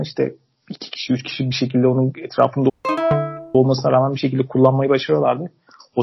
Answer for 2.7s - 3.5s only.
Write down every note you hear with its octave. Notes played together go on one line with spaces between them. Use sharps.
D#4 C5
E4
D3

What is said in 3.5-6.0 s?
olmasına rağmen bir şekilde kullanmayı başarıyorlardı. O